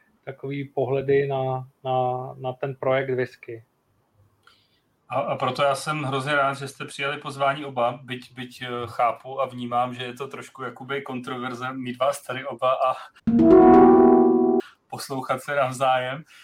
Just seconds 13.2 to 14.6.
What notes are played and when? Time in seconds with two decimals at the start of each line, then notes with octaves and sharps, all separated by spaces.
13.27 A#3
13.39 E4
13.51 F#4
13.62 B3
13.74 G4